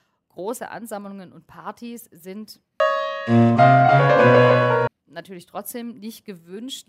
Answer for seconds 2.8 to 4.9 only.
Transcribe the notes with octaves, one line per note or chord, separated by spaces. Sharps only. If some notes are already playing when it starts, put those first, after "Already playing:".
Already playing: C#5 D#5
A#2
C3 D#5 F5
F#5
C#3 D#5 F5
B4 C#5
C5 D5
B2 B4 C#5
B4 C#5
C5
B4 C#5
A#4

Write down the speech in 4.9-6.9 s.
natürlich trotzdem nicht gewünscht.